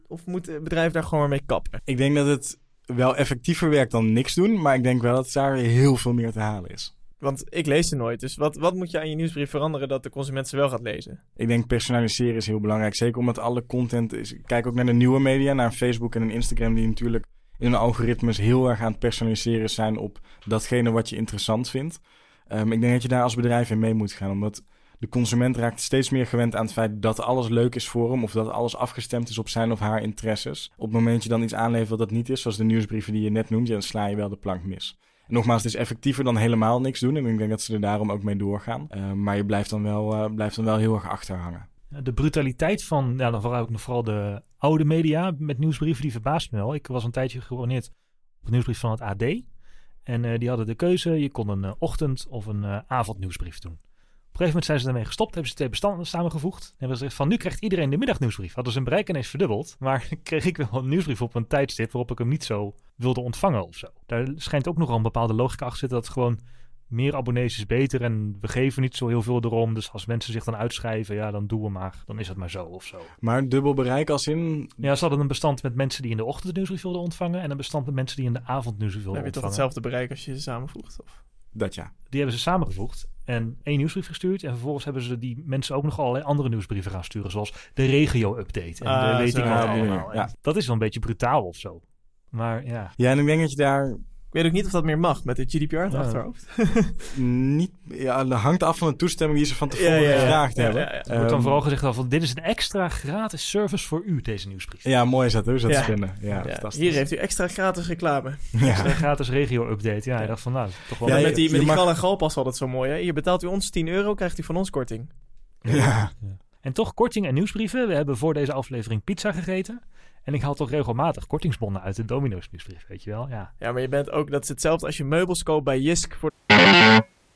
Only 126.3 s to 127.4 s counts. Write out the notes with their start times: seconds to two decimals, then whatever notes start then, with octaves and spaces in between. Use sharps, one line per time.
126.50 G#2
126.58 F2
126.65 G2
126.73 F3
126.81 A2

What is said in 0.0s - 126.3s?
Of moet het bedrijf daar gewoon maar mee kappen? Ik denk dat het wel effectiever werkt dan niks doen. Maar ik denk wel dat daar heel veel meer te halen is. Want ik lees ze nooit. Dus wat, wat moet je aan je nieuwsbrief veranderen dat de consument ze wel gaat lezen? Ik denk personaliseren is heel belangrijk. Zeker omdat alle content is. Kijk ook naar de nieuwe media, naar Facebook en een Instagram, die natuurlijk hun algoritmes heel erg aan het personaliseren zijn op datgene wat je interessant vindt. Um, ik denk dat je daar als bedrijf in mee moet gaan. Omdat de consument raakt steeds meer gewend aan het feit dat alles leuk is voor hem. Of dat alles afgestemd is op zijn of haar interesses. Op het moment dat je dan iets aanlevert wat dat niet is, zoals de nieuwsbrieven die je net noemt, dan sla je wel de plank mis. En nogmaals, het is effectiever dan helemaal niks doen. En ik denk dat ze er daarom ook mee doorgaan. Uh, maar je blijft dan, wel, uh, blijft dan wel heel erg achterhangen. De brutaliteit van, ja, dan vooral ook nog vooral de oude media met nieuwsbrieven, die verbaast me wel. Ik was een tijdje geabonneerd op een nieuwsbrief van het AD. En uh, die hadden de keuze, je kon een ochtend- of een avondnieuwsbrief doen. Op een gegeven moment zijn ze daarmee gestopt, hebben ze twee bestanden samengevoegd. En hebben ze gezegd van nu krijgt iedereen de middagnieuwsbrief. Hadden ze een bereik ineens verdubbeld. Maar kreeg ik wel een nieuwsbrief op een tijdstip waarop ik hem niet zo wilde ontvangen of zo. Daar schijnt ook nogal een bepaalde logica achter zitten dat gewoon meer abonnees is beter en we geven niet zo heel veel erom. Dus als mensen zich dan uitschrijven, ja, dan doen we maar. Dan is het maar zo of zo. Maar dubbel bereik als in... Ja, ze hadden een bestand met mensen die in de ochtend de nieuwsbrief wilden ontvangen en een bestand met mensen die in de avond nieuwsbrief wilden Heb je ontvangen. toch hetzelfde bereik als je ze samenvoegt? Of? Dat ja. Die hebben ze samengevoegd en één nieuwsbrief gestuurd. En vervolgens hebben ze die mensen ook nog allerlei andere nieuwsbrieven gaan sturen. Zoals de regio-update en Ah, de weet zo, ik wat allemaal. ja. Dat is wel een beetje brutaal of zo. Maar ja, Ja, en ik denk dat je daar weet ook niet of dat meer mag met de GDPR in het Ja. achterhoofd. niet... Ja, dat hangt af van de toestemming die ze van tevoren Ja, ja, ja. gevraagd Ja, hebben. ja, ja. er wordt dan Ehm, vooral gezegd al van dit is een extra gratis service voor u, deze nieuwsbrief. Ja, mooi is dat, hoe is dat Ja. spinnen. Ja, Ja, fantastisch. hier heeft u extra gratis reclame. Ja. Een gratis regio-update. Ja, Ja. ik dacht van nou, toch wel... Met die, met die mag- gal en galpas altijd zo mooi. Hè? Hier betaalt u ons 10 euro, krijgt u van ons korting. Ja. En toch korting en nieuwsbrieven. We hebben voor deze aflevering pizza gegeten. En ik haal toch regelmatig kortingsbonnen uit de Domino's nieuwsbrief, weet je wel? Ja. Ja, maar je bent ook, dat is hetzelfde als je meubels koopt bij Jisk voor